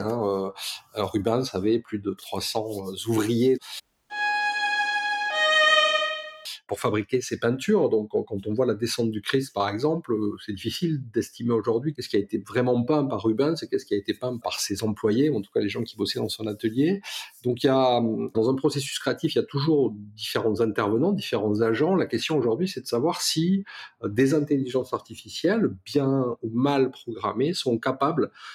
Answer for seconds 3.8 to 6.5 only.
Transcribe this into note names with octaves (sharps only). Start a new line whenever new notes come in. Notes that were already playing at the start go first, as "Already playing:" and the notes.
G#5
D#5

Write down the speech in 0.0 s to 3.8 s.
Hein. Rubens avait plus de 300 ouvriers